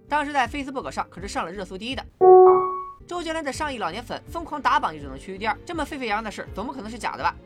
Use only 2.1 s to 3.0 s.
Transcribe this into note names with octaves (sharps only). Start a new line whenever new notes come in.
F#4
C#6